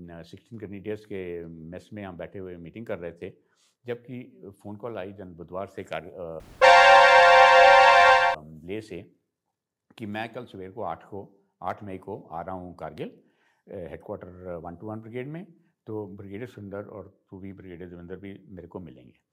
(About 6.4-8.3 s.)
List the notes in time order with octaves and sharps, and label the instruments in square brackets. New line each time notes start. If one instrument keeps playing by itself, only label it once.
[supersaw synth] C5 C#5 F5 G5 A5 A#5